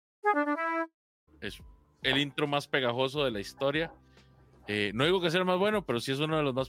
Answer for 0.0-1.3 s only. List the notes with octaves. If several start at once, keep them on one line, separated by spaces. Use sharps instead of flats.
G#4
D4
D4
E4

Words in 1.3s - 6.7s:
Es el intro más pegajoso de la historia. Eh, no digo que sea el más bueno, pero sí es uno de los más